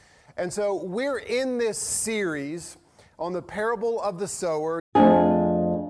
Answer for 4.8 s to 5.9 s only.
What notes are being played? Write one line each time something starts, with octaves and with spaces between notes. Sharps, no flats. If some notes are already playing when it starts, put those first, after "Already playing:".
F2 A3 D4 G#4